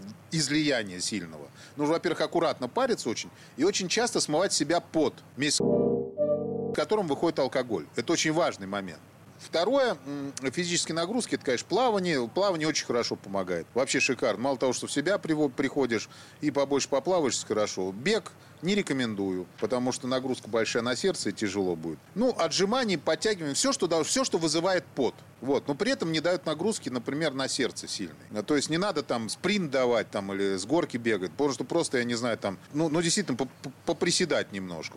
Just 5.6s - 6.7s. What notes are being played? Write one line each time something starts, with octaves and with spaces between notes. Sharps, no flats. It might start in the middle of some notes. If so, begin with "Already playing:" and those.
Already playing: E2 C#3 E3 G3 A#3
D5
G2 D3 G3 A#3 D5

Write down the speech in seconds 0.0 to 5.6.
излияния сильного, нужно, во-первых, аккуратно париться очень и очень часто смывать себя пот, вместе с